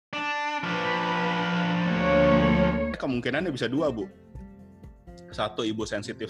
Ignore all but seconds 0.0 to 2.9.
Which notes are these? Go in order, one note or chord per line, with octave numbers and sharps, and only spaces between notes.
D4
F3 D4 B4
D2 A#3 C#5